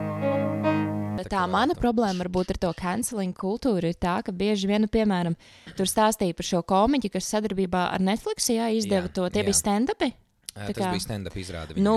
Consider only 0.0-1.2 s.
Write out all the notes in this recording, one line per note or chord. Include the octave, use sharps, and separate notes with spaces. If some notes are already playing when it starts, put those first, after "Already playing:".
Already playing: G#2 D#3
C#4
D#3 D#4